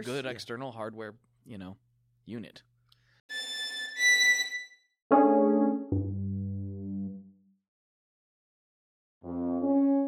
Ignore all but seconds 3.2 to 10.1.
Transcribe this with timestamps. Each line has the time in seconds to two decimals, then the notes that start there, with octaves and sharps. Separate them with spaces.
3.31 A6
3.97 B6
5.11 A3 C#4 D4 G#4
5.92 G2
9.24 F2
9.62 C#4